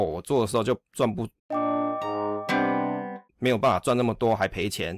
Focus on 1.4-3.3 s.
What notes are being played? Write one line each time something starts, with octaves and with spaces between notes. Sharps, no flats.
A#2 D4 D#5 G5 D6
G#2 A#5
C3 G3 B3 C4 D4